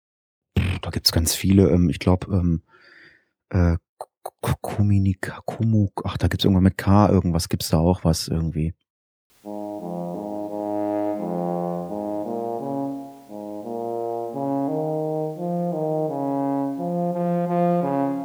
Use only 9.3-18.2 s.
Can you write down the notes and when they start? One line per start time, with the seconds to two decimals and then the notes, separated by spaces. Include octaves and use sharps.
9.45 G#2
9.80 F2
10.15 G#2
10.50 G#2
11.20 F2
11.90 G#2
12.25 A#2
12.59 C#3
13.30 G#2
13.64 A#2
14.34 C#3
14.68 D#3
15.38 F3
15.73 D#3
16.09 C#3
16.78 F3
17.13 F3
17.47 F3
17.82 C#3